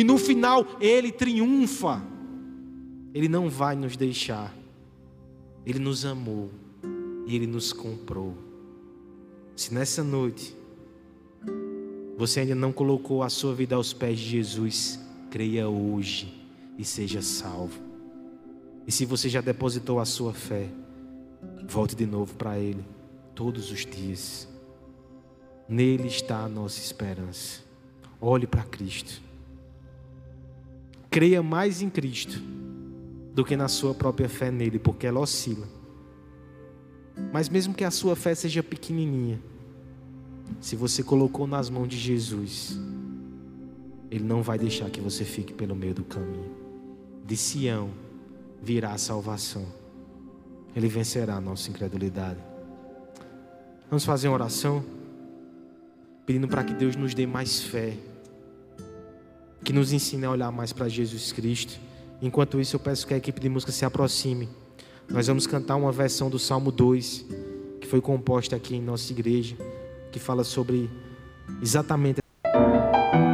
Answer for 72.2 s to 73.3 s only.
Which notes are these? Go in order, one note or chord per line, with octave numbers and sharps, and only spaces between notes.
E5
C#2 B2 A#3 D5
E5
G5
E3 B3 F#5